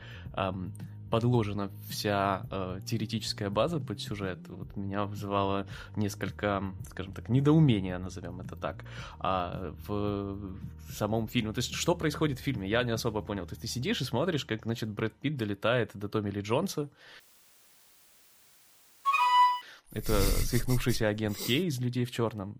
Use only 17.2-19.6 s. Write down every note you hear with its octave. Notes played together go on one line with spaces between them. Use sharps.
C#6
D#6
B5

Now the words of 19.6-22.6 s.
это свихнувшийся агент Кей из «Людей в черном».